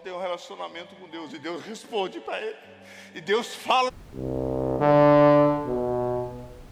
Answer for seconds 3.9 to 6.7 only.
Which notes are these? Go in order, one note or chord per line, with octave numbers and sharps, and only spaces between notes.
C2
D3
B2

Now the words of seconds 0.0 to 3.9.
tem um relacionamento com Deus. E Deus responde para ele. E Deus fala